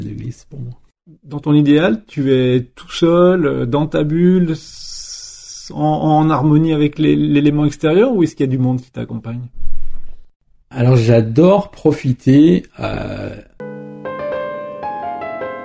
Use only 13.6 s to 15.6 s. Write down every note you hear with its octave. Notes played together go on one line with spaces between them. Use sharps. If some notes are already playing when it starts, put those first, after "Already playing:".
Already playing: D3 G#3 D4 B4
C5
D5
C5
G#5
F5
E5
C5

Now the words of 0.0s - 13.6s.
de glisse pour moi. Dans ton idéal, tu es tout seul, dans ta bulle, en, harmonie avec l'élément extérieur ou est-ce qu'il y a du monde qui t'accompagne? Alors j'adore profiter euh,